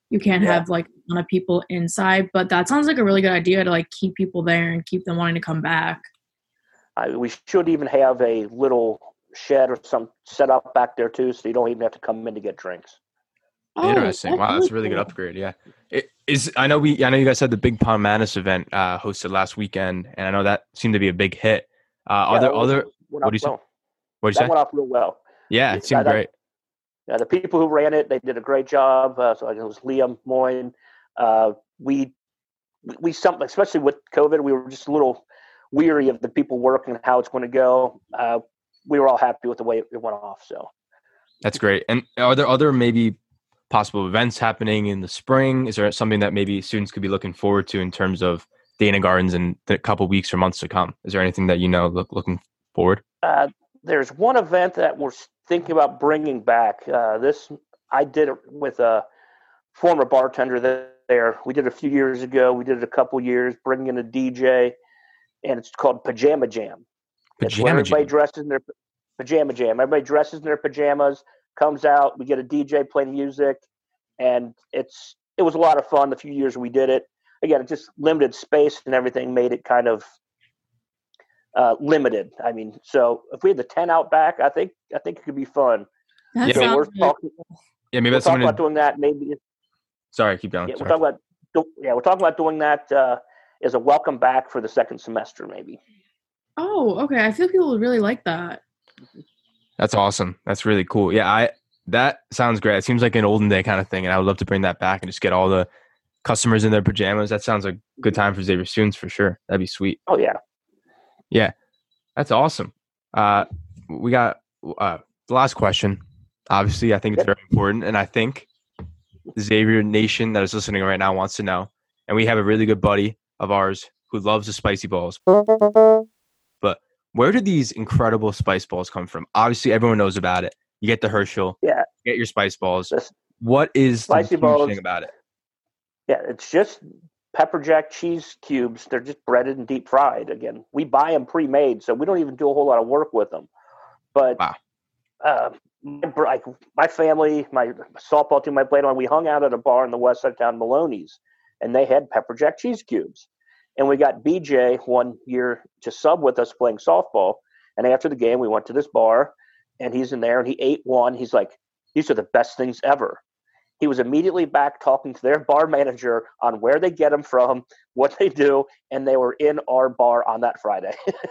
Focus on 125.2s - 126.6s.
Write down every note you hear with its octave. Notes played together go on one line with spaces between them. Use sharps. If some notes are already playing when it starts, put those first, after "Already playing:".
F#3
G#3
A3
G#3
A3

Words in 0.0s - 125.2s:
You can't yeah. have like a lot of people inside, but that sounds like a really good idea to like keep people there and keep them wanting to come back. Uh, we should even have a little shed or some set up back there too, so you don't even have to come in to get drinks. Oh, Interesting. Wow, that's a really good upgrade. Yeah, it is. I know we. I know you guys had the Big Pond Madness event uh, hosted last weekend, and I know that seemed to be a big hit. Uh, yeah, are there other? What do you say? What do you say? went off real well. Yeah, it seemed great. Yeah, the people who ran it, they did a great job. Uh, so it was Liam Moyne. Uh, we we some especially with COVID, we were just a little weary of the people working and how it's going to go. Uh, we were all happy with the way it went off. So that's great. And are there other maybe possible events happening in the spring? Is there something that maybe students could be looking forward to in terms of Dana Gardens in the couple weeks or months to come? Is there anything that you know look, looking forward? Uh, there's one event that we're thinking about bringing back. Uh, this I did it with a former bartender there. We did it a few years ago. We did it a couple years, bringing in a DJ and it's called Pajama Jam. Pajama everybody Jam. dresses in their pajama jam. Everybody dresses in their pajamas, comes out. We get a DJ playing music, and it's it was a lot of fun. The few years we did it, again, it just limited space and everything made it kind of uh, limited. I mean, so if we had the tent out back, I think I think it could be fun. That yeah, we're talking. Yeah, maybe we'll talk about doing that. Maybe. Sorry, keep going. Yeah, we're talking about. Yeah, we're talking about doing that. Uh, is a welcome back for the second semester, maybe. Oh, okay. I feel people would really like that. That's awesome. That's really cool. Yeah, I that sounds great. It seems like an olden day kind of thing, and I would love to bring that back and just get all the customers in their pajamas. That sounds like a good time for Xavier students for sure. That'd be sweet. Oh yeah, yeah, that's awesome. Uh, we got uh, the last question. Obviously, I think it's very important, and I think the Xavier Nation that is listening right now wants to know. And we have a really good buddy of ours who loves the spicy balls.